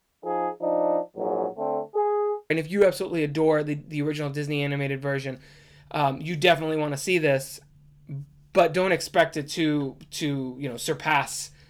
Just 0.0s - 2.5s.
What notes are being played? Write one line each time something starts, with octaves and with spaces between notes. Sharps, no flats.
F3 D#4 G#4
F3 D4 D#4
A#1 G#2 F#3
D3 A3 C4
G#4